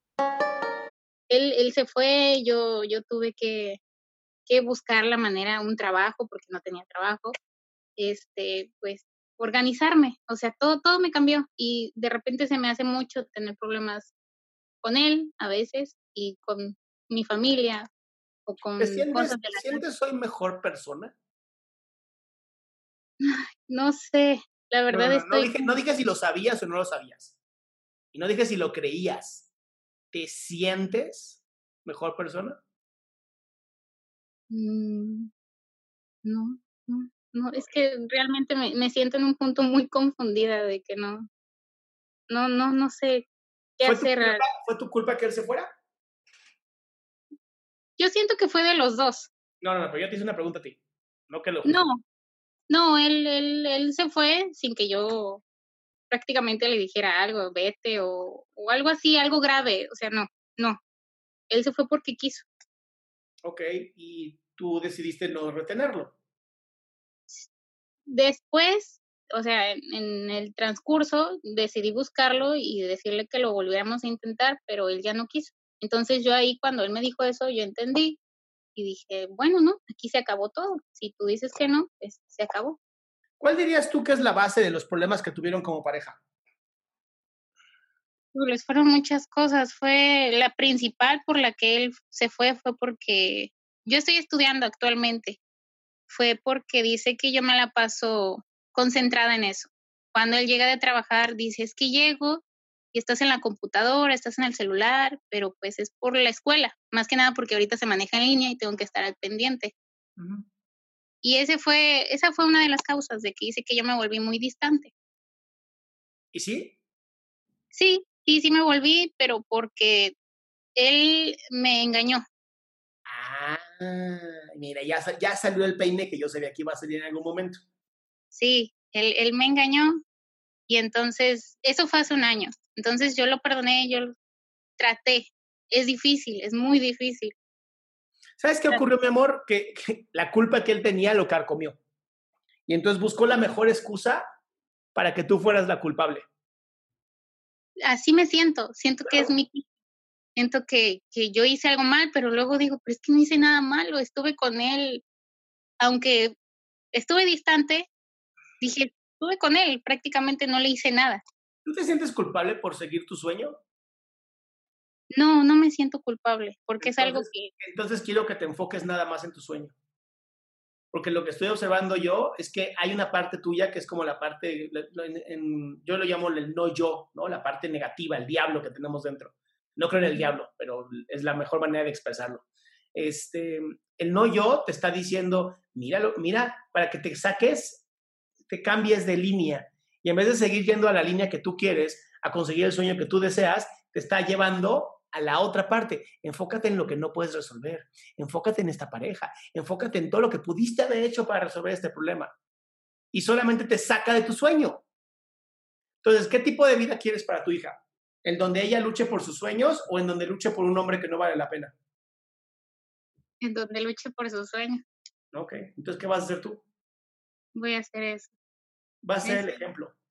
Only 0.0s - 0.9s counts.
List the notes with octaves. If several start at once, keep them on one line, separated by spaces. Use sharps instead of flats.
C#4
D5
A#4